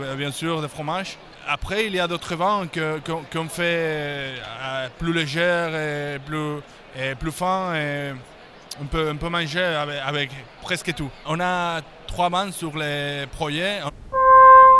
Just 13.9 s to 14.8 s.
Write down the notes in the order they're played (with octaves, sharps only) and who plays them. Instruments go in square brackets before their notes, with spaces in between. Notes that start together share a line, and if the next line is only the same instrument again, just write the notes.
[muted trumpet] C5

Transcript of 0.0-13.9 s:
bien sûr, des fromages. Après, il y a d'autres vins qu'on fait plus légers et plus, plus fins. Et on peut, manger avec, presque tout. On a trois vins sur les projets.